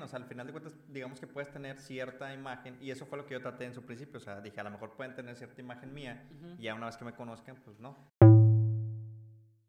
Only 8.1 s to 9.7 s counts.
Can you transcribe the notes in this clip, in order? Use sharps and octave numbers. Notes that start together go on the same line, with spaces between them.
A2